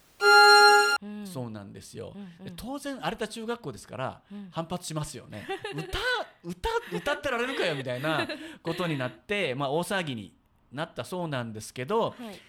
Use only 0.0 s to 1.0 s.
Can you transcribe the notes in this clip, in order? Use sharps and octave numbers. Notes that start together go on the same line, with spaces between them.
G#4 F6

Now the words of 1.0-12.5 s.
そうなんですよ、うんうん。で当然荒れた中学校ですから、うん。反発しますよね。歌歌歌ってられるかよみたいなことになって、 まあ、大騒ぎになったそうなんですけど、はい。